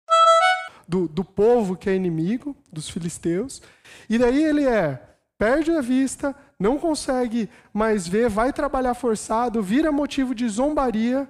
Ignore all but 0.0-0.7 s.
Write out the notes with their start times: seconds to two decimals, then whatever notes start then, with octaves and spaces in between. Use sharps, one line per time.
0.11 E5
0.26 E5
0.41 F#5